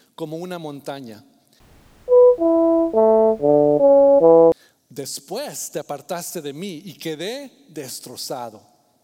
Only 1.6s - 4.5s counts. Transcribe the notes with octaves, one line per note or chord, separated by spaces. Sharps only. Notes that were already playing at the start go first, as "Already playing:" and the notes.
B4
E4
A3
D3
C#4
E3